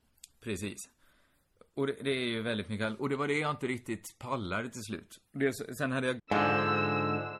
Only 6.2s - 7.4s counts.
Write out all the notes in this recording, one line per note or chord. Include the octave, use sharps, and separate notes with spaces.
G#2 D3 F3 G#3 D4 E6